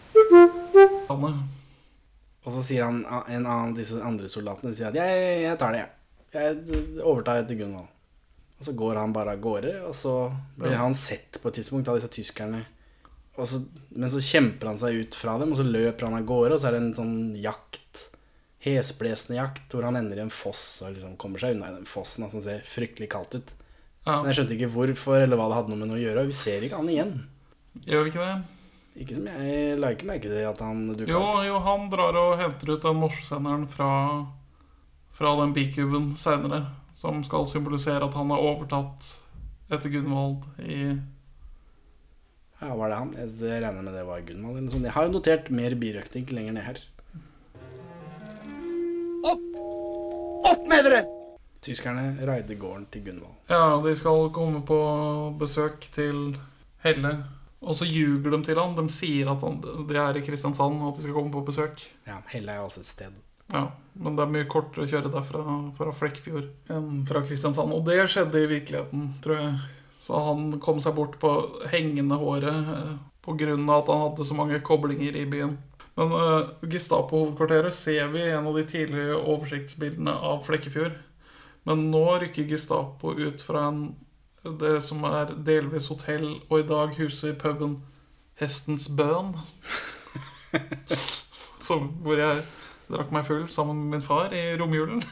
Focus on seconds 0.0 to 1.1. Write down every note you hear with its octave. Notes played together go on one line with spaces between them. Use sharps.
A4
F4
G4